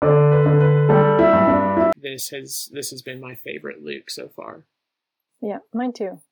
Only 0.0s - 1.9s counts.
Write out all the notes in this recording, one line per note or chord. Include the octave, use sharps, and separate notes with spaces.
D3 D5
B4
D3
B4
G3 A4
E4
G2
D4
E4